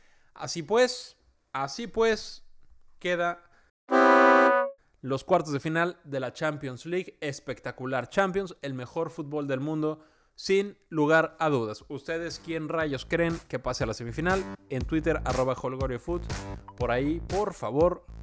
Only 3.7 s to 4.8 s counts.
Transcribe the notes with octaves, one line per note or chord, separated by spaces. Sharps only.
B3 C4 E4 G4 C#5